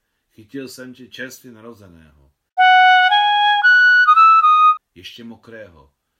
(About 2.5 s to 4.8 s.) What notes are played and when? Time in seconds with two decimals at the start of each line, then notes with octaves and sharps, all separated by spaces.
2.58 F#5
3.10 G#5
3.63 F#6
4.07 D#6
4.16 E6
4.42 D#6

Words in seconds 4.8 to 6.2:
ještě mokrého,